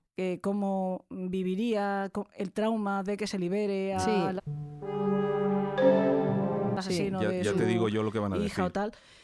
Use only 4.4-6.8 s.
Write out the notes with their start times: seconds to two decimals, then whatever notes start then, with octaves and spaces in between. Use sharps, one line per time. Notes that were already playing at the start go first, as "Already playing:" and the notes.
4.46 D3
4.82 G3 G#4
5.78 C3 C#4 A4 C5
6.29 G#2 B2 F3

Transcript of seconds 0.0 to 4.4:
que cómo viviría el trauma de que se libere al Sí, sí.